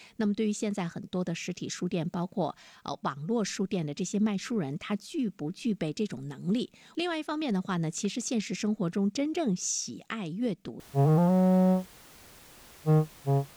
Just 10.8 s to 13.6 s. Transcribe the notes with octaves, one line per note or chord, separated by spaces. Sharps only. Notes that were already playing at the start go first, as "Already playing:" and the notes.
C#3
D#3
F3
F#3
D#3
C#3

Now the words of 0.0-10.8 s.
那么对于现在很多的实体书店，包括呃网络书店的这些卖书人，他具不具备这种能力？另外一方面的话呢，其实现实生活中真正喜爱阅读。